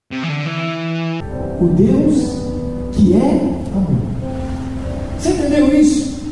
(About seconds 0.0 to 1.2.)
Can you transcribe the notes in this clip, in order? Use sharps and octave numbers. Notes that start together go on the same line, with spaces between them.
C3
E3
D3
E3